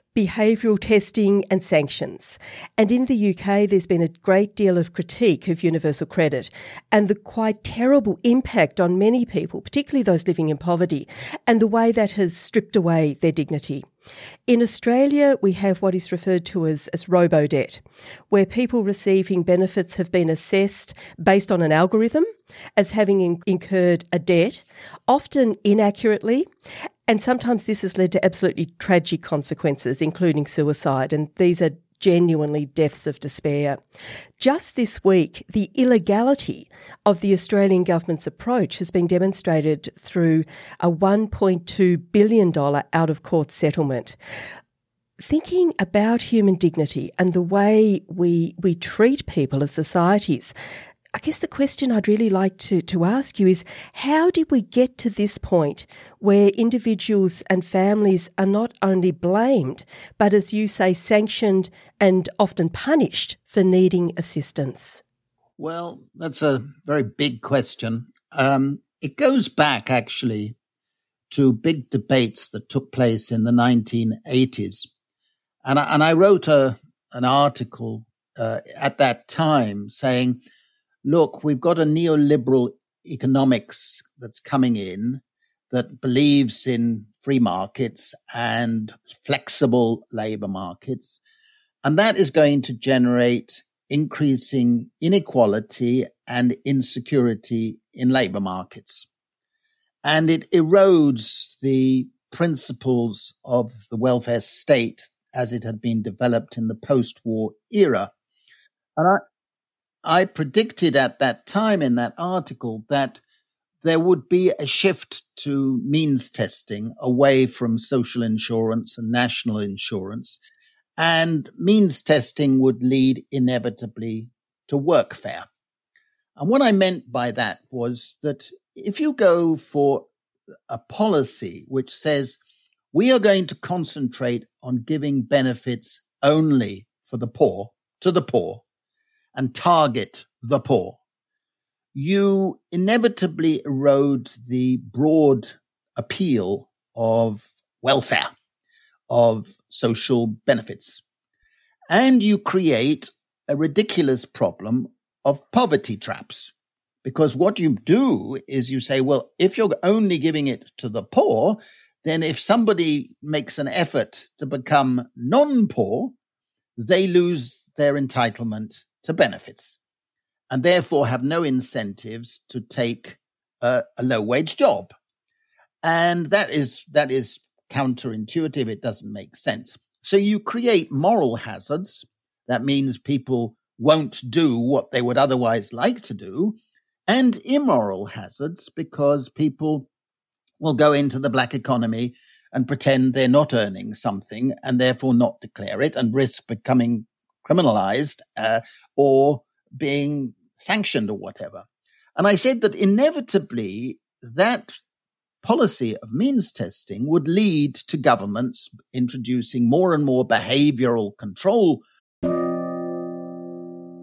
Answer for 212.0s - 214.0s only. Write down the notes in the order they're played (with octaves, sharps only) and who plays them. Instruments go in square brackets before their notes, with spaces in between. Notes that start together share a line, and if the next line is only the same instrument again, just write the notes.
[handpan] F3 C4 F4 D5 D#5